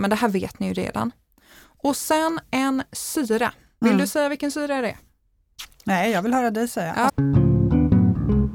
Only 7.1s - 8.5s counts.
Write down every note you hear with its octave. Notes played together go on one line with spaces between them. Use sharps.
C#3
C#2 A2 C#3 F3
D#2 B3 D4
F#2 A2 F#3 B3
A1 D2
C2 G#3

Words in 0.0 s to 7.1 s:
Men det här vet ni ju redan. Och sen en syra. Vill Mm. du säga vilken syra det är? Nej, jag vill höra dig säga Ja, okej.